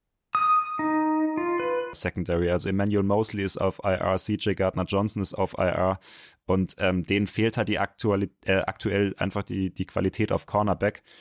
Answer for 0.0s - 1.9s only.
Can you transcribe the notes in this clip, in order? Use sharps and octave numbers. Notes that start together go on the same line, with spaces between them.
D#6
D#4
F4
B4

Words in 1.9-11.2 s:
Secondary. Also Emmanuel Mosley ist auf IR, CJ Gardner Johnson ist auf IR und ähm, denen fehlt halt die aktuell, äh, aktuell einfach die, die Qualität auf Cornerback.